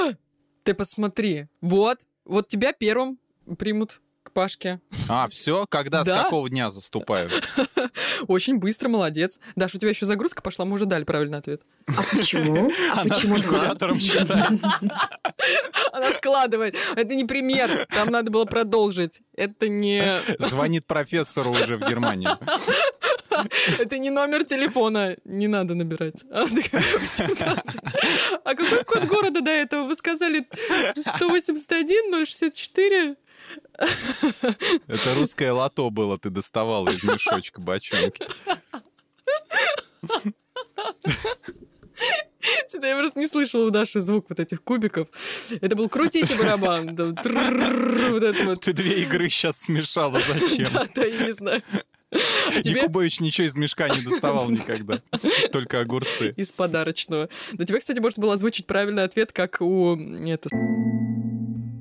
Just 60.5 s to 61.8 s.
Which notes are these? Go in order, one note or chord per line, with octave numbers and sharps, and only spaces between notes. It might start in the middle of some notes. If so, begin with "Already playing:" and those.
A#2 A3 A#3 C4 B6